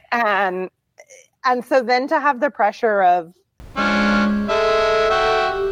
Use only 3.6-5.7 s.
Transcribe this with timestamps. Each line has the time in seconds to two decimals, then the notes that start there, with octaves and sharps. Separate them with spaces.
3.77 F3 G#3 C#4 D4
4.49 G#3 A4 E5
5.10 F#4 E5 G5
5.49 G4